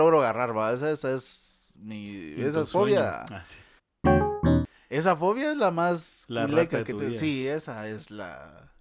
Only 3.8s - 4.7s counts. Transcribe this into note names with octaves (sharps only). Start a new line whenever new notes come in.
E2 D3 A3 F#4 C#5 G5
G#4
E2 B2 C#4 D#4